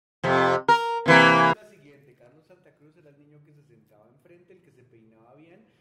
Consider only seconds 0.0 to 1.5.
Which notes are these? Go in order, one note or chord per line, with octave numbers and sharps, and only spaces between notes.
F2 C3
A#4
C3 E3 A#3